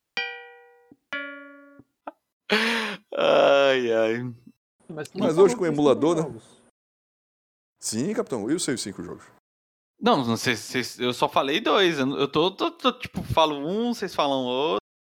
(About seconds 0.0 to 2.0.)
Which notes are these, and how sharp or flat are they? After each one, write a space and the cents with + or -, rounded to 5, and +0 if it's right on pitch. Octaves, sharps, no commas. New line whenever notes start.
B4 -45 G5 +0
C#4 +30 D5 +0